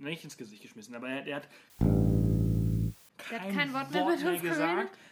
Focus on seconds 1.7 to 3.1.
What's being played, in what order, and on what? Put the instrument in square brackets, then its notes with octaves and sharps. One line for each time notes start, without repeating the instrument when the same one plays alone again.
[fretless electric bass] A1 G2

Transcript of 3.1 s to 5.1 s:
Der kein, hat kein Wort, Wort mehr mehr, gesagt.